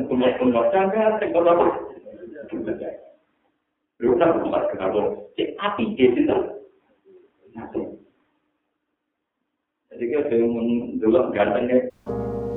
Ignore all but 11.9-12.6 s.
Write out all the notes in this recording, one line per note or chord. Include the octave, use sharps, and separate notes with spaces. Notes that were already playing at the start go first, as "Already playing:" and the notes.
C2 A#2 G#3 A#4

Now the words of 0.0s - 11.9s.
yang punya-punya jangan tinggal apa. Lu kan tempat kenapa? Cek api gitu kan. Jadi kita dulu gantengnya,